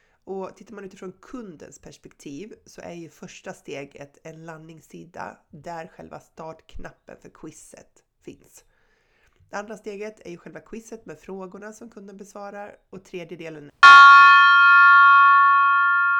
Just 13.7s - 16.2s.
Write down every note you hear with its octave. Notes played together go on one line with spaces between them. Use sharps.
C#6 F6 A6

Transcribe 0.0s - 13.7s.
Och tittar man utifrån kundens perspektiv så är ju första steget en landningssida där själva startknappen för quizet finns. Det andra steget är ju själva quizet med frågorna som kunden besvarar och tredje delen